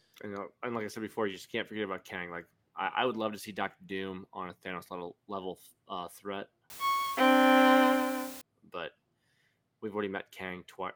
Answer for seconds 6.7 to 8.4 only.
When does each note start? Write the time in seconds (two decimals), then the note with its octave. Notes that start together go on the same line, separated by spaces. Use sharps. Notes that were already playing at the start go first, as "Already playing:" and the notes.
6.81 C#6
7.17 C4 D4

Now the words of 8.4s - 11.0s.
but we've already met Kang twice.